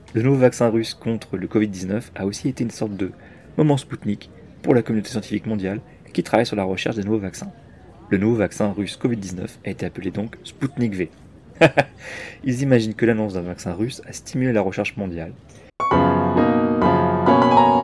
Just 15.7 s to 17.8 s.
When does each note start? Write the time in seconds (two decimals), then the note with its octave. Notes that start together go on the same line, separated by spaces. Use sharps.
15.80 C#6
15.91 F#2 C#3 F3 B3 B5
16.36 B2 A#3 D#4
16.82 F#2 C#3 F3 B5
17.26 B2 A#3 C#4 B5
17.42 B5
17.51 G#5
17.57 A#5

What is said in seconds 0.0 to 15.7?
Le nouveau vaccin russe contre le Covid-19 a aussi été une sorte de moment Spoutnik pour la communauté scientifique mondiale qui travaille sur la recherche des nouveaux vaccins. Le nouveau vaccin russe Covid-19 a été appelé donc Sputnik V. Ils imaginent que l'annonce d'un vaccin russe a stimulé la recherche mondiale.